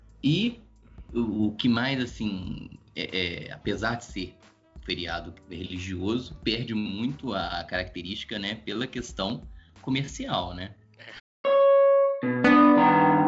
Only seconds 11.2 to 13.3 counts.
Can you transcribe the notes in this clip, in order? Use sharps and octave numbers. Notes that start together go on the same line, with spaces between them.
C#5
B2
B3 D4
G2 D#3 A#5